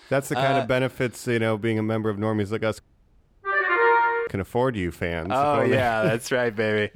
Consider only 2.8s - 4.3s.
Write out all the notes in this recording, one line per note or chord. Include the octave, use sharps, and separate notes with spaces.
G4
D5
F#4
F4
A#4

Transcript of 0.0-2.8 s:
that's the kind uh, of benefits, you know, being a member of Normies Like Us